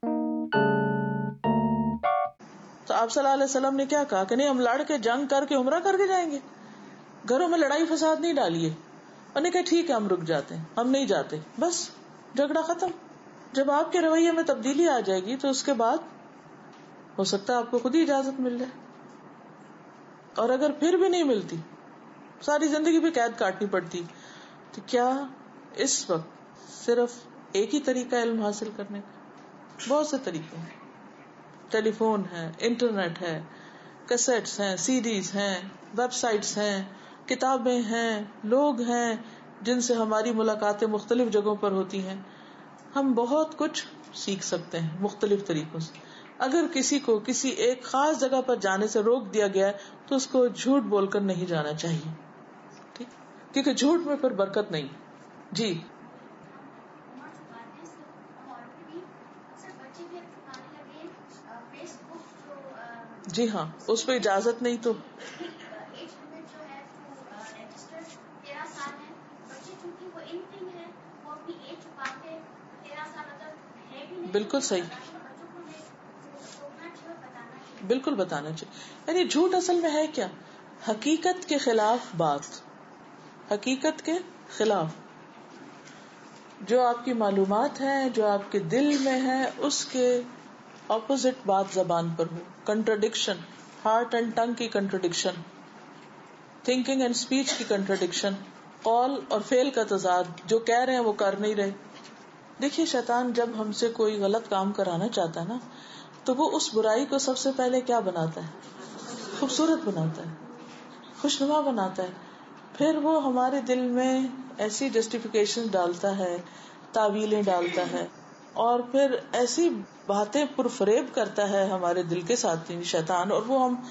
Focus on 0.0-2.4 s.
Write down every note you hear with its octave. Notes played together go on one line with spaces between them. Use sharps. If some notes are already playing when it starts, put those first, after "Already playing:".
A#3 D#4
C#3 G3 A3 G#4 A5 F#6
D2 A3 A#3 A#5
D5 F5 F#5 C#6 D6